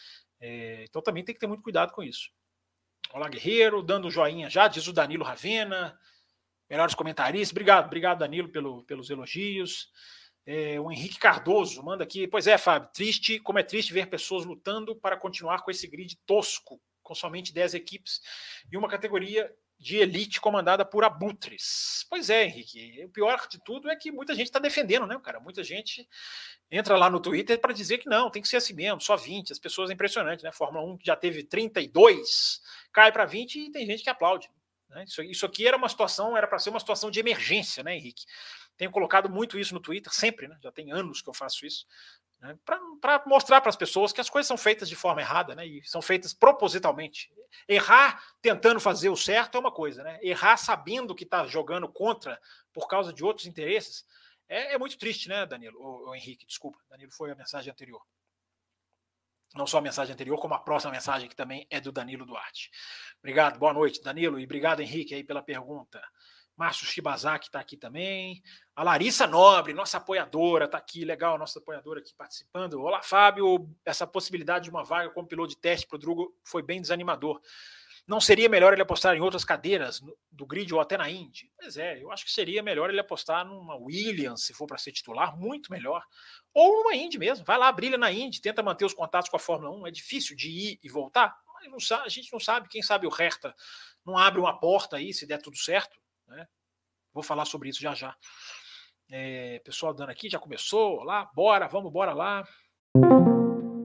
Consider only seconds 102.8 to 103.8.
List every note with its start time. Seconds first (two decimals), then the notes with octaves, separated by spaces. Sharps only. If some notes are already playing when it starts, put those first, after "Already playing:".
102.95 C3
103.03 F4
103.11 C4
103.19 F3
103.26 A#3